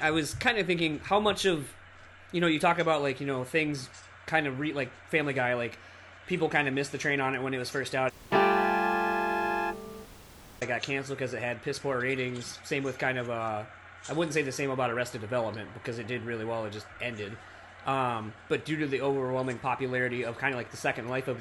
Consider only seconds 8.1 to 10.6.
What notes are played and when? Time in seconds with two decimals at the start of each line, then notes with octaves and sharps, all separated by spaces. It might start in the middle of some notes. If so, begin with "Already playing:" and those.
8.32 G3 A3 F4 G4 G#5 A5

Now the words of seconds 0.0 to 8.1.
I was kind of thinking how much of, you know, you talk about like you know things kind of re, like Family Guy, like people kind of missed the train on it when it was first out.